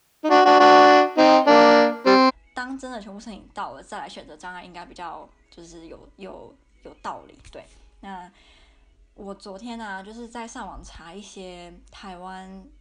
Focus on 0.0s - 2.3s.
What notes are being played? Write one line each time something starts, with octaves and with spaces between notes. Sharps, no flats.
D#4
D4 F#4
D4 F#4
D4 F#4
C4 D#4
A#3 D4
G3 C4